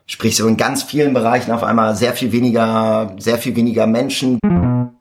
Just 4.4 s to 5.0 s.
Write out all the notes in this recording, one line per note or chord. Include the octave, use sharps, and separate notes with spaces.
G#3
F3
F2
B2